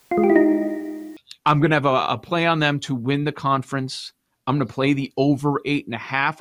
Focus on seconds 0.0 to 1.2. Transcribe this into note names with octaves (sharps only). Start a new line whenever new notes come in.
F4
G#3
G4
E4
D#4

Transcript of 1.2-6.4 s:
I'm gonna have a, a play on them to win the conference. I'm gonna play the over eight and a half.